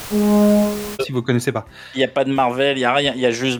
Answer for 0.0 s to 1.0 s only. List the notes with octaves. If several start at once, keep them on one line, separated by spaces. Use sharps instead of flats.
G#3